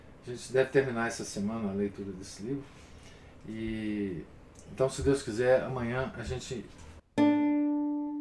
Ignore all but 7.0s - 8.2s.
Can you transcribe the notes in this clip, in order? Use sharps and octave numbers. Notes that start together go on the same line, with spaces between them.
D4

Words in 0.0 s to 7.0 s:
A gente deve terminar essa semana a leitura desse livro. E então, se Deus quiser, amanhã a gente